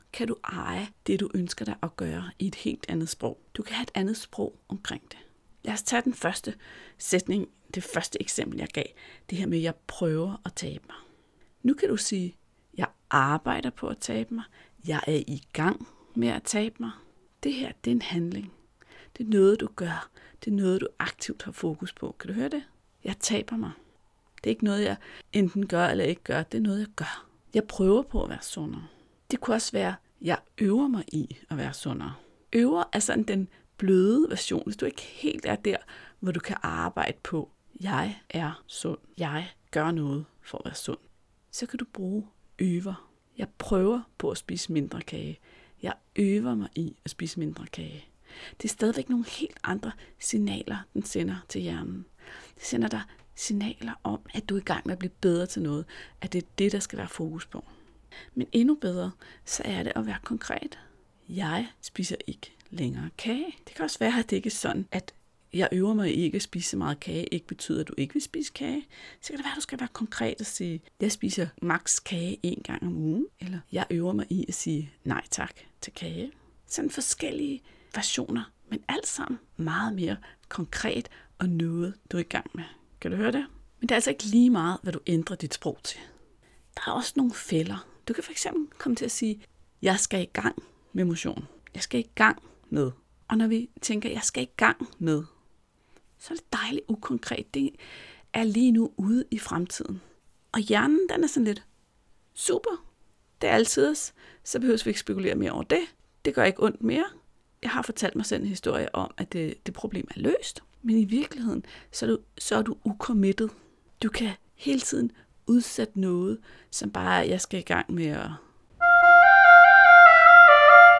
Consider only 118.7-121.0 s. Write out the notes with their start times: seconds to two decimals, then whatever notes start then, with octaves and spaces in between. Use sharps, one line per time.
118.82 F5
119.02 F5
119.23 G5
119.44 F5
119.64 G5
119.85 F5
120.06 E5
120.27 F5
120.48 D5
120.69 F5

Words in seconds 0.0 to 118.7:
kan du eje det, du ønsker dig at gøre i et helt andet sprog. Du kan have et andet sprog omkring det. Lad os tage den første sætning, det første eksempel, jeg gav. Det her med, at jeg prøver at tabe mig. Nu kan du sige, jeg arbejder på at tabe mig. Jeg er i gang med at tabe mig. Det her, det er en handling. Det er noget, du gør. Det er noget, du aktivt har fokus på. Kan du høre det? Jeg taber mig. Det er ikke noget, jeg enten gør eller ikke gør. Det er noget, jeg gør. Jeg prøver på at være sundere. Det kunne også være, jeg øver mig i at være sundere. Øver er sådan den bløde version, hvis du ikke helt er der, hvor du kan arbejde på, jeg er sund. Jeg gør noget for at være sund. Så kan du bruge øver. Jeg prøver på at spise mindre kage. Jeg øver mig i at spise mindre kage. Det er stadigvæk nogle helt andre signaler, den sender til hjernen. Det sender dig signaler om, at du er i gang med at blive bedre til noget, at det er det, der skal være fokus på. Men endnu bedre, så er det at være konkret. Jeg spiser ikke længere kage. Det kan også være, at det ikke er sådan, at jeg øver mig ikke at spise så meget kage, ikke betyder, at du ikke vil spise kage. Så kan det være, at du skal være konkret og sige, jeg spiser maks kage en gang om ugen, eller jeg øver mig i at sige nej tak til kage. Sådan forskellige versioner, men alt sammen meget mere konkret og noget, du er i gang med. Kan du høre det? Men det er altså ikke lige meget, hvad du ændrer dit sprog til. Der er også nogle fælder. Du kan fx komme til at sige, jeg skal i gang med motion. Jeg skal i gang med. Og når vi tænker, jeg skal i gang med, så er det dejligt ukonkret. Det er lige nu ude i fremtiden. Og hjernen, den er sådan lidt, super, det er altid så behøver vi ikke spekulere mere over det. Det gør ikke ondt mere. Jeg har fortalt mig selv en historie om, at det, det problem er løst. Men i virkeligheden, så er du, så er du ukommittet. Du kan hele tiden udsætte noget, som bare, jeg skal i gang med at